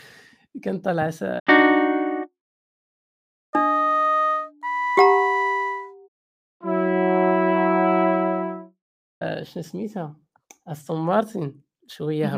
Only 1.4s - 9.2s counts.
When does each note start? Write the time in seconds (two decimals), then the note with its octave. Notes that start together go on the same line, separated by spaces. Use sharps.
1.48 D4 D#4 F#4
3.55 D4 D#5
4.64 B5
4.97 G4 F#5 A#5
6.63 F#3 E4